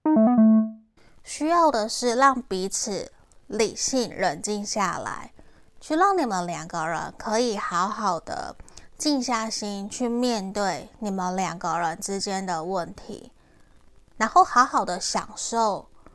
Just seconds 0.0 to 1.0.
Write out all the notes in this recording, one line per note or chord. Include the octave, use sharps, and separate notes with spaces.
D#4
A3
B3
A3